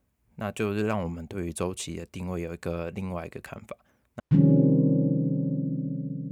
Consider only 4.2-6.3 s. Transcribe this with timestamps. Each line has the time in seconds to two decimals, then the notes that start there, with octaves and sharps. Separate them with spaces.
4.31 C3 D#3 F3 G3 C#4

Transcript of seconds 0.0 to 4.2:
那就是让我们对于周期的定位有一个另外一个看法。